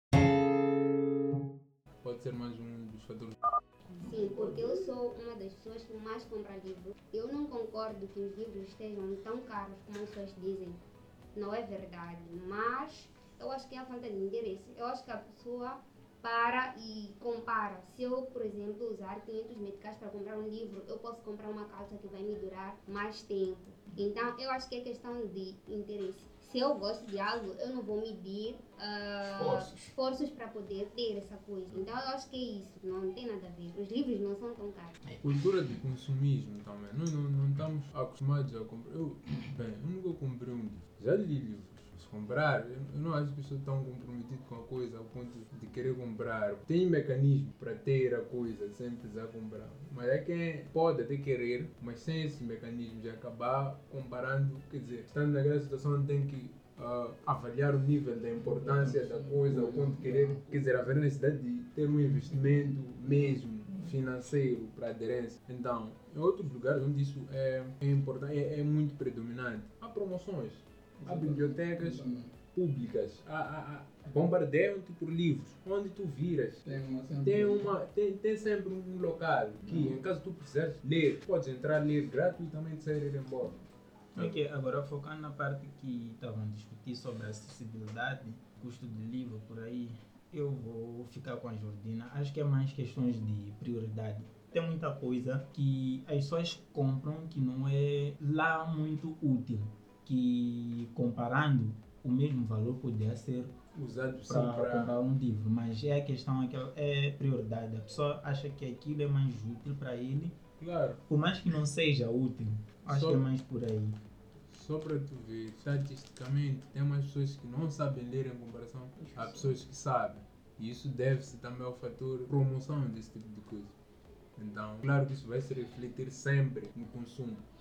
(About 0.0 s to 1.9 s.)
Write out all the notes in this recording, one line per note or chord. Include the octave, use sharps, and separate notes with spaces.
C#3 A4